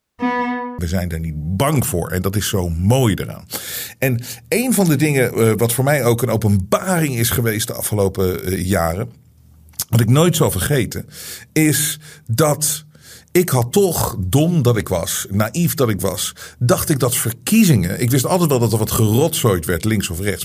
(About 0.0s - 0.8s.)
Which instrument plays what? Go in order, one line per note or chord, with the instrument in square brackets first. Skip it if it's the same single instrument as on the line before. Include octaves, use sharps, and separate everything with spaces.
[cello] B3